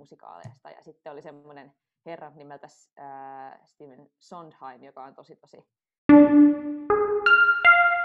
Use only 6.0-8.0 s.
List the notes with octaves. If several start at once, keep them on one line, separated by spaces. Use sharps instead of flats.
D4
G#4
F6
F5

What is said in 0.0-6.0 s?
musikaaleista. Ja sitten oli semmoinen herra nimeltä äh, Steven Sondheim, joka on tosi tosi